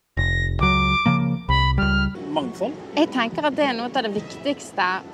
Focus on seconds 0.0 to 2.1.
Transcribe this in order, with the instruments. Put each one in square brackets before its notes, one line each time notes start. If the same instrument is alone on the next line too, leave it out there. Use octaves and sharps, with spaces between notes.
[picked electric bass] F1 [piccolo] A#6
[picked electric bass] C#2 F#3 [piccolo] D6
[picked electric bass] C#3 F3 A#3
[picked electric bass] C2 [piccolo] B5
[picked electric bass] C#2 G3 [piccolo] F6